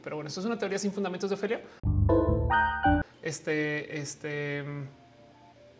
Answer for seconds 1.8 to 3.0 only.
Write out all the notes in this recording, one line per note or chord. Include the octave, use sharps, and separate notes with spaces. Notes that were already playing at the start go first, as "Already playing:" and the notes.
G#1 D2 G2
D#4 E4 A4 B4 C5 A5
A1 D2 A2
G5 A#5 D#6 F#6 G6
G#1 F2 D4 G5 F#6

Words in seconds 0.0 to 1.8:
Pero bueno, esto es una teoría sin fundamentos de Ofelia.